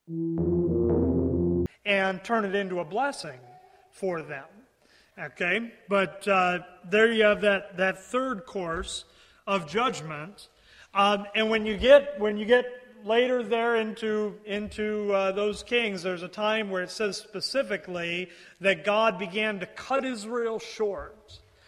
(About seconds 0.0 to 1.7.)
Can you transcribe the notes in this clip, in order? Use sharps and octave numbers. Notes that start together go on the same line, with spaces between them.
E3
E2 F3
F2
E2
F2
E2 A#2
F2
E2
F2 C3
E2
F2
E2
F2 F3
E2